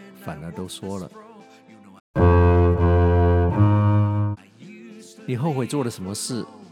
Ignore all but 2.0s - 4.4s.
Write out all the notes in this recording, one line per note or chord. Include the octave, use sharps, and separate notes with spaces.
F2
F2
G#2